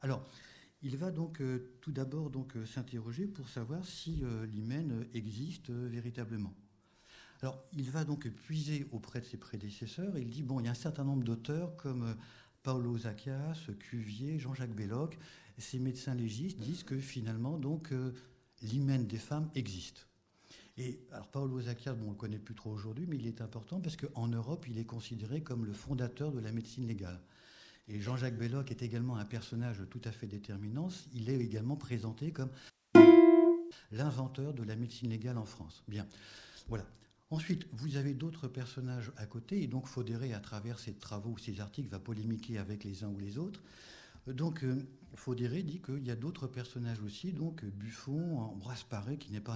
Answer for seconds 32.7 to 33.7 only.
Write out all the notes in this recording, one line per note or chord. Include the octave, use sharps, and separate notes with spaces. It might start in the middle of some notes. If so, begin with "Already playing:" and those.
E4 F4